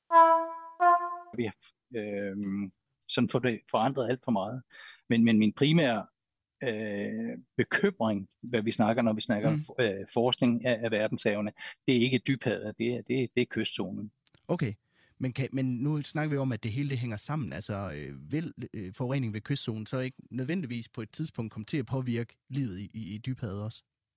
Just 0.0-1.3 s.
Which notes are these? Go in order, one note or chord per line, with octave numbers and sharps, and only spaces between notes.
E4
F4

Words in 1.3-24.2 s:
vi øh, sådan får det forandret alt for meget. Men, men min primære øh, bekymring, hvad vi snakker, når vi snakker mm. øh, forskning af, af verdenshavene, det er ikke dybhavet, det er, det, det er kystzonen. Okay. Men, kan, men nu snakker vi om, at det hele det hænger sammen. Altså, øh, vil øh, forurening ved kystzonen så ikke nødvendigvis på et tidspunkt komme til at påvirke livet i, i, i dybhavet også?